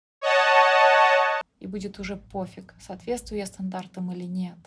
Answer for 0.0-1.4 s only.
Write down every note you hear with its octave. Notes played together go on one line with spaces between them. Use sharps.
C#5 D#5 F#5 A5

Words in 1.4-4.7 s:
И будет уже пофиг, соответствую я стандартам или нет.